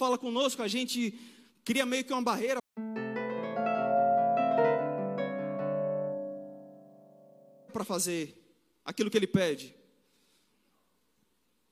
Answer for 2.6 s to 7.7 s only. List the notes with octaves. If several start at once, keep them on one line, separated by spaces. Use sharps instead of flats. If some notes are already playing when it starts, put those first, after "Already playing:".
A3
C3 A4
C3 B4
C5
E3
C#5
A3 F5
E5
C3 F5
C3
E3
C4 E5
C5
D3 A#4
B4
D3
G3
C4 C#5
D3
D3